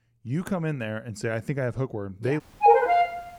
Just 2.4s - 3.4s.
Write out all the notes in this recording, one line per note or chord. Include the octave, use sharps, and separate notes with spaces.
G#5
A#4
C5
B4
F5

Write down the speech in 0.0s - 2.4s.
You come in there and say, "I think I have hookworm." They Yeah.